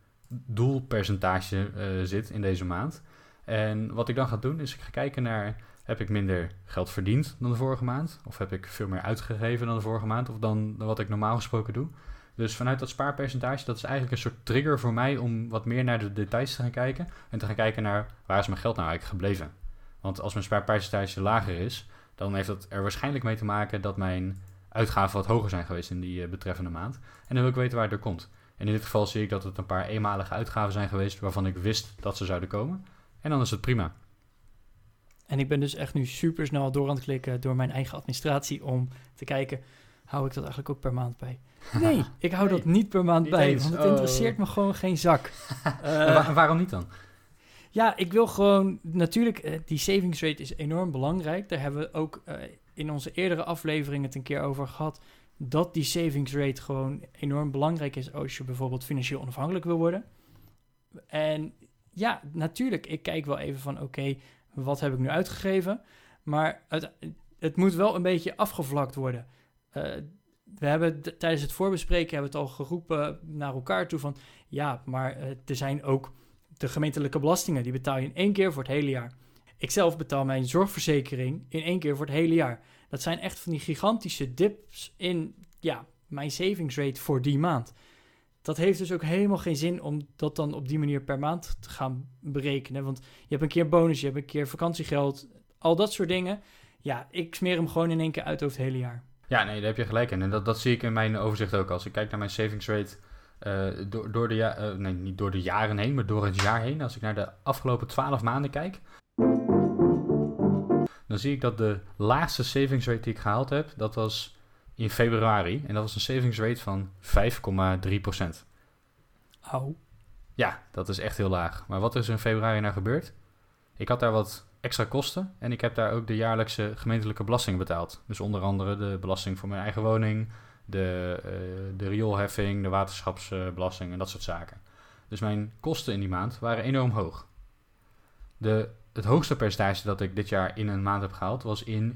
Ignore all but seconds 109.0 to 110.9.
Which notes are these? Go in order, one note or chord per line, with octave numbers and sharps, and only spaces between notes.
A#2 A3 C4 E4
G2 D3 G3 A#3 F4
E2 D3 F3 C4 F4
D2 D3 A3
G2 D3 G3
D3 G3 A#3 F4